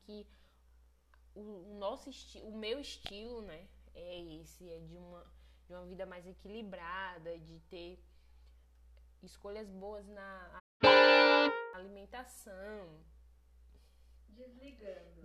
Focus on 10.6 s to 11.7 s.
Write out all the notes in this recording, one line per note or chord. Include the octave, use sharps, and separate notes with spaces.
D4 G#4 A#4 C5 G5 G#5 B5 F#6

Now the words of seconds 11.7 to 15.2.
alimentação, desligando,